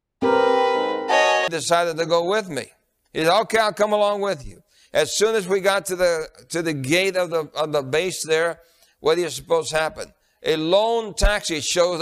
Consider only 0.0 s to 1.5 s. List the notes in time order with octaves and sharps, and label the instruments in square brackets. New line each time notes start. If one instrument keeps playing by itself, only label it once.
[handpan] C4 A#4 [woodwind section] G4 [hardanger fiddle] B4
[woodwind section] G#2
[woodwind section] F#4 G#5 A5 [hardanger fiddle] C#5 D#5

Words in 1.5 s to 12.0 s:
decided to go with me. He said, okay, I'll come along with you. As soon as we got to the, to the gate of the, of the base there, what do you suppose happened? A lone taxi showed